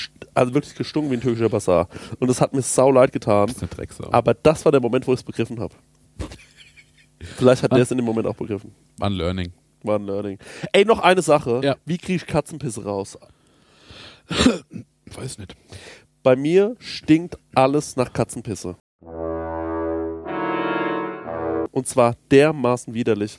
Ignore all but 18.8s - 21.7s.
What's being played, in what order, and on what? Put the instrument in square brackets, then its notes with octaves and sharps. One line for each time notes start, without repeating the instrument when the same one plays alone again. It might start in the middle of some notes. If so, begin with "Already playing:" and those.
[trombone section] E2
D#2 D3 F#3 E4 F4
E2 A#2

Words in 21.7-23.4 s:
Und zwar dermaßen widerlich.